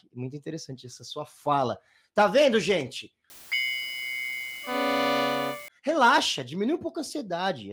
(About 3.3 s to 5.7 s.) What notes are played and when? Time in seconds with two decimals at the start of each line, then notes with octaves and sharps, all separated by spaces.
3.52 C7 C#7 F#7
4.68 C#3 B3 D5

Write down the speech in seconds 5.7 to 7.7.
Relaxa, diminui um pouco a ansiedade.